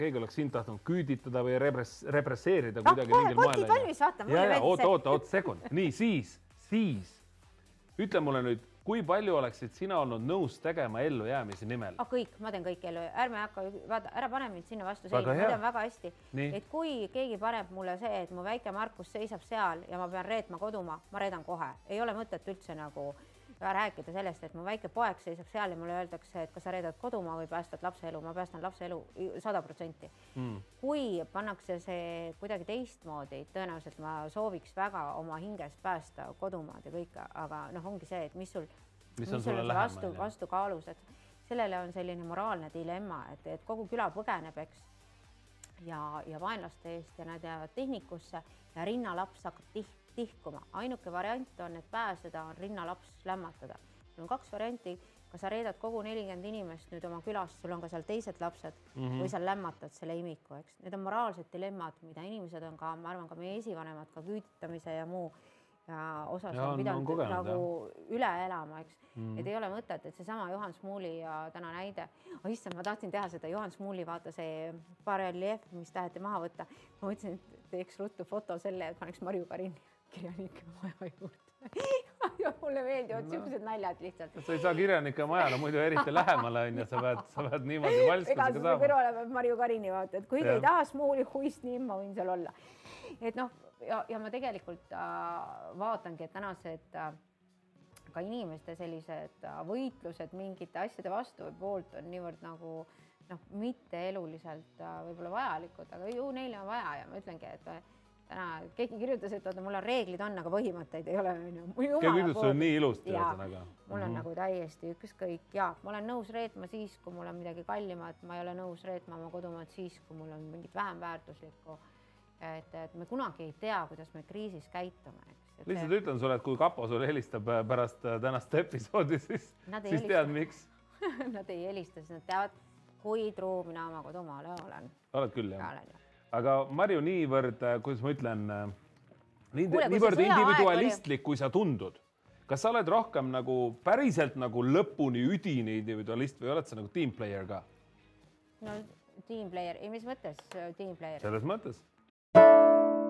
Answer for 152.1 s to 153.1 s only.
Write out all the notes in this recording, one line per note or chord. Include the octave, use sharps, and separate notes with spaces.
A3 D4 E4 A4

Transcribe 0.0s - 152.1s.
keegi oleks sind tahtnud küüditada või repress, represseerida ah, kuidagi mingil moel. valmis, vaata. oota, oota, oota sekund, nii siis, siis ütle mulle nüüd kui palju oleksid sina olnud nõus tegema ellujäämise nimel? Oh,? kõik, ma teen kõik ellu, ärme hakka, vaata, ära pane mind sinna vastu, ma tean väga hästi, et kui keegi paneb mulle see, et mu väike Markus seisab seal ja ma pean reetma kodumaa, ma reedan kohe, ei ole mõtet üldse nagu rääkida sellest, et mu väike poeg seisab seal ja mulle öeldakse, et kas sa reedad kodumaa või päästad lapse elu, ma päästan lapse elu sada protsenti. Mm. kui pannakse see kuidagi teistmoodi, tõenäoliselt ma sooviks väga oma hingest päästa kodumaad ja kõike, aga noh, ongi see, et mis sul, mis, mis on sulle lähemal vastu, vastukaalus, et sellele on selline moraalne dilemma, et, et kogu küla põgeneb, eks ja, ja vaenlaste eest ja nad jäävad tehnikusse ja rinnalaps hakkab tihti tihkuma. ainuke variant on, et pääseda, on rinnalaps lämmatada. sul on kaks varianti, kas sa reedad kogu nelikümmend inimest nüüd oma külast, sul on ka seal teised lapsed mm -hmm. või sa lämmatad selle imiku, eks. Need on moraalsed dilemmad, mida inimesed on ka, ma arvan, ka meie esivanemad ka küüditamise ja muu ja osas ja, on pidanud on kogenud, nagu jah. üle elama, eks mm.. et ei ole mõtet, et seesama Juhan Smuuli ja täna näide oh,, issand, ma tahtsin teha seda Juhan Smuuli, vaata see bareljeef, mis taheti maha võtta. ma mõtlesin, et teeks ruttu foto selle, et paneks Marju Karini kirjanike maja juurde mulle meeldivad no. siuksed naljad lihtsalt. sa ei saa kirjanike majale muidu eriti lähemale onju, sa pead, sa pead niimoodi valskusega saama. kõrvale peab Marju Karini vaata, et kuigi ja. ei taha smuuli huist nii, ma võin seal olla. et noh, ja, ja ma tegelikult äh, vaatangi, et tänased äh, ka inimeste sellised äh, võitlused mingite asjade vastu või poolt on niivõrd nagu noh, mitte eluliselt äh, võib-olla vajalikud, aga ju neile on vaja ja ma ütlengi, et täna keegi kirjutas, et oota, mul on reeglid on, aga põhimõtteid ei ole, onju. ütles sulle nii ilusti ühesõnaga. mul on mm -hmm. nagu täiesti ükskõik ja ma olen nõus reetma siis, kui mul on midagi kallimat, ma ei ole nõus reetma oma kodumaad siis, kui mul on mingit vähem väärtuslikku. et, et me kunagi ei tea, kuidas me kriisis käitume, eks. lihtsalt ütlen sulle, et kui kapo sulle helistab äh, pärast äh, tänast episoodi, siis, siis tead, miks Nad ei helista, siis nad teavad, kui truu mina oma kodumaale olen. oled küll jah? Aga Marju, niivõrd, äh, kuidas ma ütlen, nii, Kuule, niivõrd individualistlik, kui sa tundud, kas sa oled rohkem nagu päriselt nagu lõpuni üdini individualist või oled sa nagu team player ka? no team player, ei mis mõttes team player? selles mõttes,